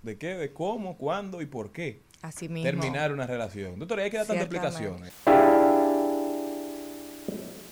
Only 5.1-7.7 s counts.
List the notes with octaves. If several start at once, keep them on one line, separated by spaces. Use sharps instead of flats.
D4 E4 G4 G#4 E5 F5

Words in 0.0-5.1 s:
de qué, de cómo, cuándo y por qué Así mismo. terminar una relación. Doctora, hay que dar tantas explicaciones.